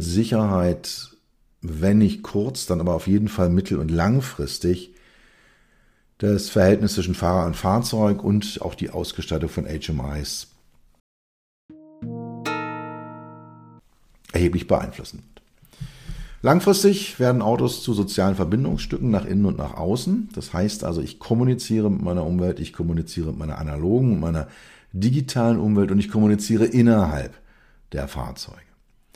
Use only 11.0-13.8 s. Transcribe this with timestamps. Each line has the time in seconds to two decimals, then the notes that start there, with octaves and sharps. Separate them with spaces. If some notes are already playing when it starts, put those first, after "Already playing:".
11.70 D#4
12.02 A#2 E3 A#3
12.45 D#4 A4 A#4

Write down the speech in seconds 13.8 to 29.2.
erheblich beeinflussen. Langfristig werden Autos zu sozialen Verbindungsstücken nach innen und nach außen. Das heißt also, ich kommuniziere mit meiner Umwelt, ich kommuniziere mit meiner analogen, mit meiner digitalen Umwelt und ich kommuniziere innerhalb der Fahrzeuge.